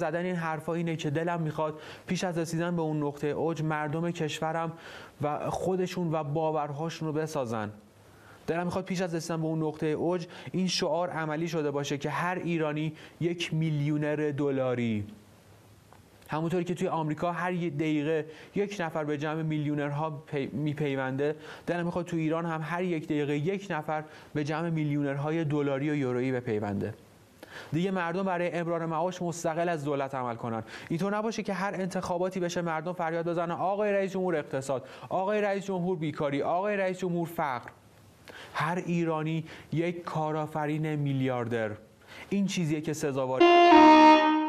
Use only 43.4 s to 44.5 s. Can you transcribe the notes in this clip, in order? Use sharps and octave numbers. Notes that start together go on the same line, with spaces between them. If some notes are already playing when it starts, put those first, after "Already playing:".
Already playing: F4
D#4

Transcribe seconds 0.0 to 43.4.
زدن این حرفا اینه که دلم می‌خواد پیش از رسیدن به اون نقطه اوج مردم کشورم و خودشون و باورهاشون رو بسازن. دلم می‌خواد پیش از رسیدن به اون نقطه اوج این شعار عملی شده باشه که هر ایرانی یک میلیونر دلاری. همونطوری که توی آمریکا هر یه دقیقه یک نفر به جمع میلیونرها میپیونده. دلم می‌خواد تو ایران هم هر یک دقیقه یک نفر به جمع میلیونرهای دلاری و یورویی بپیونده. دیگه مردم برای امرار معاش مستقل از دولت عمل کنن. اینطور نباشه که هر انتخاباتی بشه مردم فریاد بزنن. آقای رئیس جمهور اقتصاد آقای رئیس جمهور بیکاری آقای رئیس جمهور فقر. هر ایرانی یک کارآفرین میلیاردر. این چیزیه که سزاوار